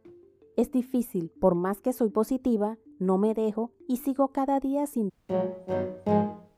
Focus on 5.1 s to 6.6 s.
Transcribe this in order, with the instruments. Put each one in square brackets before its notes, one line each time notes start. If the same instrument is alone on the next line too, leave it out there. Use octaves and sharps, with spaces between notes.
[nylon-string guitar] A#2 F3 G#3 [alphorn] F#3
[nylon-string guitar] G2 D#3 G3 B3 D#4 [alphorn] F#3
[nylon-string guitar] G#2 F3 A#3 [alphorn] G#3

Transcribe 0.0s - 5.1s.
Es difícil, por más que soy positiva, no me dejo y sigo cada día sin